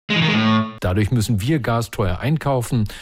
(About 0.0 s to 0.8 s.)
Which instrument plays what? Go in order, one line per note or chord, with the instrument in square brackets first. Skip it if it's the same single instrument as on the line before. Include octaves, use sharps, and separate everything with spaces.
[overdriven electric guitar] G#3
E3
D#3
G#3
A2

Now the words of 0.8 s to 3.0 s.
Dadurch müssen wir Gas teuer einkaufen